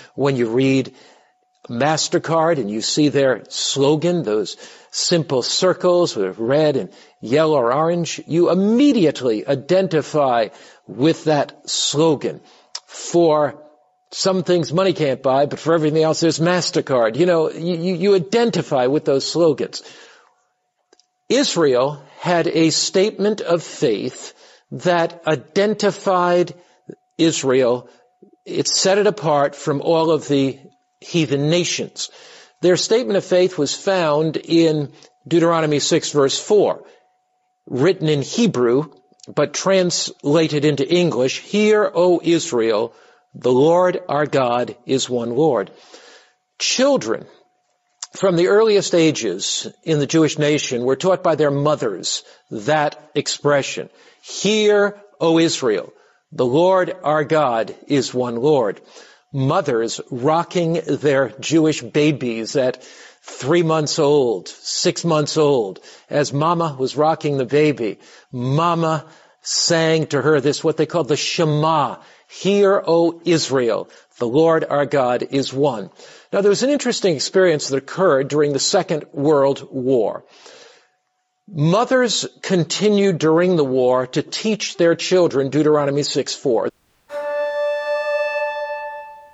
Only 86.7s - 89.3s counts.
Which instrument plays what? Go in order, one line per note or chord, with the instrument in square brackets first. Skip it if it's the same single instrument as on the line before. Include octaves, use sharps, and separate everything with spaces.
[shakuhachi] D5 [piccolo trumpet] A5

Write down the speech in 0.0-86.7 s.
When you read MasterCard and you see their slogan, those simple circles with red and yellow or orange, you immediately identify with that slogan. For some things money can't buy, but for everything else there's MasterCard. You know, you, you identify with those slogans. Israel had a statement of faith that identified Israel. It set it apart from all of the heathen nations. Their statement of faith was found in Deuteronomy 6 verse 4. written in Hebrew, but translated into English, Hear, O Israel, the Lord our God is one Lord. Children, from the earliest ages in the Jewish nation, were taught by their mothers that expression. Hear, O Israel, the Lord our God is one Lord. Mothers rocking their Jewish babies at three months old, six months old, as mama was rocking the baby, mama sang to her this, what they call the Shema. Hear, O Israel, the Lord our God is one. Now there was an interesting experience that occurred during the Second World War. Mothers continued during the war to teach their children Deuteronomy 6:4.